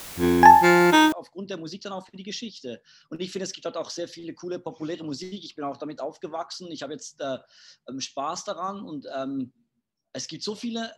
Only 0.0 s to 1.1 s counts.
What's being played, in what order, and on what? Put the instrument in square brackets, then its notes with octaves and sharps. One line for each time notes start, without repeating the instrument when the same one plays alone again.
[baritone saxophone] F2
[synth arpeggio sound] G#5 A5
[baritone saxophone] F3
D#4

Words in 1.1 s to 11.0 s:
aufgrund der Musik dann auch für die Geschichte. Und ich finde, es gibt halt auch sehr viele coole, populäre Musik. Ich bin auch damit aufgewachsen. Ich habe jetzt äh, ähm, Spaß daran und ähm, es gibt so viele